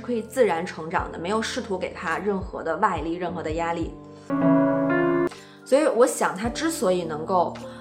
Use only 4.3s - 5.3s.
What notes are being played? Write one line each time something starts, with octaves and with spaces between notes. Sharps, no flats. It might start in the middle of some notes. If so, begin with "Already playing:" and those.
Already playing: C#3 E3 C#4 D4
C#3 E3 C#4
F4